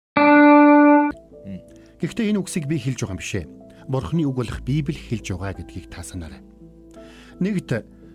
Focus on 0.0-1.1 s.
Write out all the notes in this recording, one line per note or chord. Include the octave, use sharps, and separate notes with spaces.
D4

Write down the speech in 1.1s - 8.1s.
байна. Гэхдээ энэ үгсийг би хэлж байгаа юм бишээ. Бурхны үг болох Библи хэлж байгаа гэдгийг та санаарай. Нэгд